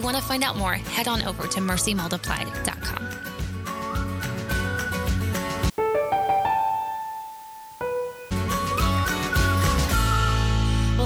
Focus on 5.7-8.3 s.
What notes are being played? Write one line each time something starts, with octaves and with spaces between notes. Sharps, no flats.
A4
D5
G5
G5
A5
B4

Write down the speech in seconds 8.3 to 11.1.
Well,